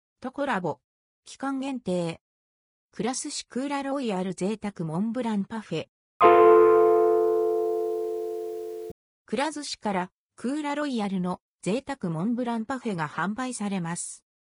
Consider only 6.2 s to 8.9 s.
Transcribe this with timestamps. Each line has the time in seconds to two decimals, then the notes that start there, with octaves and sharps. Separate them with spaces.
6.21 F4 A4 B4 F5 C6 D#6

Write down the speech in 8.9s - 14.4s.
クラ寿司からクーラロイヤルの贅沢モンブランパフェが販売されます。